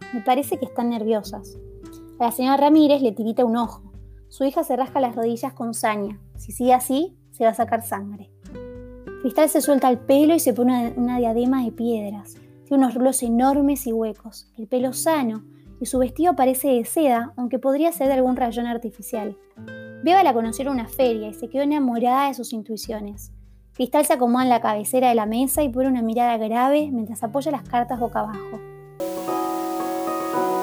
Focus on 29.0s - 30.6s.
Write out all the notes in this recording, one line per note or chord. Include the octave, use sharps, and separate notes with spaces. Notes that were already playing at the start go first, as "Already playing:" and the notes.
Already playing: F#3 E4
C#5
F#3 C#4 E4 D#5
C#5
D#5
C#5
F#3 B3 D#4 B4